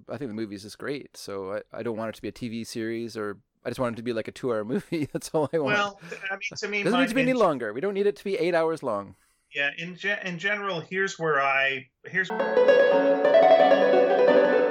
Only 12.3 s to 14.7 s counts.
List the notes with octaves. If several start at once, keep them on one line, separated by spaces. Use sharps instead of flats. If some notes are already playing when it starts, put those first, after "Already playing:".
Already playing: F#3 A3
C#5
B4
C#5
C#5
F#3 A3 C#4
D5
E5
F#5
E5
G3 C#4 D5
C#5
B4
F#4
G4
B4
F#3 B3 D4 D5
C#5
B4
A4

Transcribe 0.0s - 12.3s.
I think the movie is just great. So I, I don't want it to be a TV series or I just want it to be like a two hour movie. That's all I want. well, I mean, to me, doesn't my- need to be any in- longer. We don't need it to be eight hours long. Yeah, in ge- in general, here's where I here's